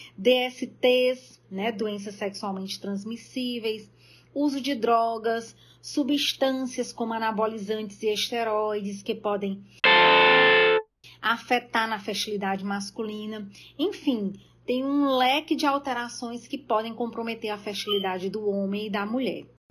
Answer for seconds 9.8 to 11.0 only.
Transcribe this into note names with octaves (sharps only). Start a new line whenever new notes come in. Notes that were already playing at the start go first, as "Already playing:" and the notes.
A4 C5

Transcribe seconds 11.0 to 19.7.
afetar na fertilidade masculina. Enfim, tem um leque de alterações que podem comprometer a fertilidade do homem e da mulher.